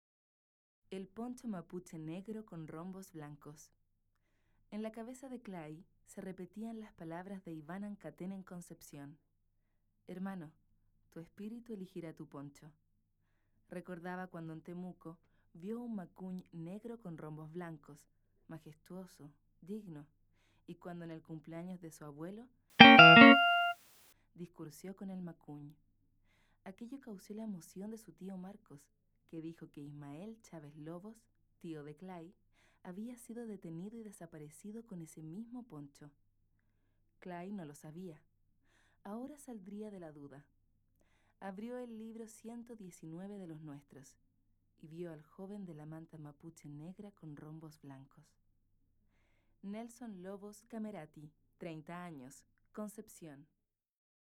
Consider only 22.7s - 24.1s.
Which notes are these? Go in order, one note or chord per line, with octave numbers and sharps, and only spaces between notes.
A#3 C#4 G5
E3 F5
A#3 C#4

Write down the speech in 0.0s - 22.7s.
El poncho mapuche negro con rombos blancos. En la cabeza de Clay se repetían las palabras de Iván Ancatén en Concepción. Hermano, tu espíritu elegirá tu poncho. Recordaba cuando en Temuco vio un macuñ negro con rombos blancos, majestuoso, digno, y cuando en el cumpleaños de su abuelo